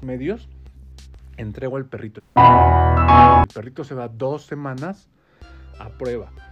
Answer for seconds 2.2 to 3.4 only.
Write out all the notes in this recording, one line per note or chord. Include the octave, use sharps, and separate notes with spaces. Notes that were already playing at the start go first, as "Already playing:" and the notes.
E2 B2 F#5 B5
E6
E2 B2 G#5 C#6